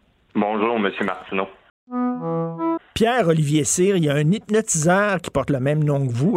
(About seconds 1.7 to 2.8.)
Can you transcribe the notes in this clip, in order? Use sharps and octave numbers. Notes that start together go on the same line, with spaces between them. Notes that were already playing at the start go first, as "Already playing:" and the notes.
B3
E3
E4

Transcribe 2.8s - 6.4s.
Pierre-Olivier Cyr, il y a un hypnotiseur qui porte le même nom que vous.